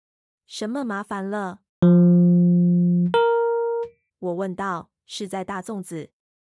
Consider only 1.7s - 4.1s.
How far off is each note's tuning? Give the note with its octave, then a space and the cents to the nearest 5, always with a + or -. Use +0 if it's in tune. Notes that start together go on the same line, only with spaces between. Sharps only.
F3 +10
A#4 +0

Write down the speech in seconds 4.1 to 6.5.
我问道。是在大粽子。